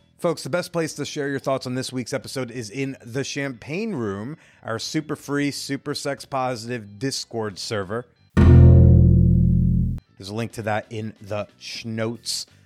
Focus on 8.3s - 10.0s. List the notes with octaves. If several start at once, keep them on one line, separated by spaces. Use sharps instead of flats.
E1 F3